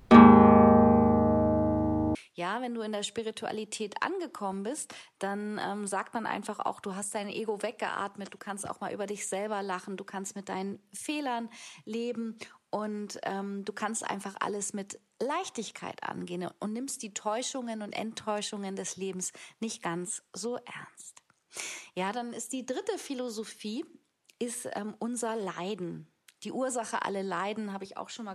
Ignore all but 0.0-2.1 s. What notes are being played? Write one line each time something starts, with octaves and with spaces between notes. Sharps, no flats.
D#2 G#2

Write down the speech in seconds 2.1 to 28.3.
Ja, wenn du in der Spiritualität angekommen bist, dann ähm, sagt man einfach auch, du hast dein Ego weggeatmet, du kannst auch mal über dich selber lachen, du kannst mit deinen Fehlern leben und ähm, du kannst einfach alles mit Leichtigkeit angehen und nimmst die Täuschungen und Enttäuschungen des Lebens nicht ganz so ernst. Ja, dann ist die dritte Philosophie, ist ähm, unser Leiden. Die Ursache aller Leiden habe ich auch schon mal